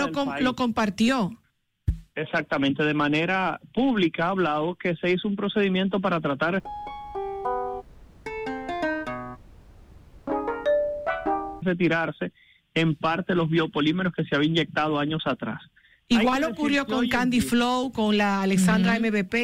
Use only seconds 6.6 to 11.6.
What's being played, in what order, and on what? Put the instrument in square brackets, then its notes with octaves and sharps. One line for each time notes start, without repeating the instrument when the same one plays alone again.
[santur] G#5
C#6
G4
B3
[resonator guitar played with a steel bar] A4
C4
F4
D#4
B2
[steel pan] C#4 D#4 G#4
A#4
[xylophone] D5
[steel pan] E5 F#5 D6
D#4 G4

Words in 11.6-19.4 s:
retirarse en parte los biopolímeros que se había inyectado años atrás. Igual ocurrió con en Candy día- Flow, con la Alexandra MVP